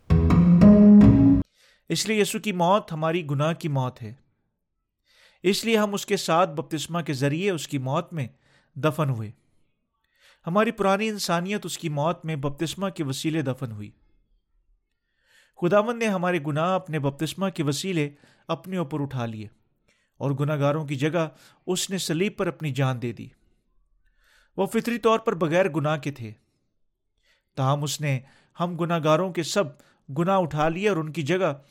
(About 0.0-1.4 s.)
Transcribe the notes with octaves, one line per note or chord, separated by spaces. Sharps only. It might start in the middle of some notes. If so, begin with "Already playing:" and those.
E2
F3
G#3
A#1 C#4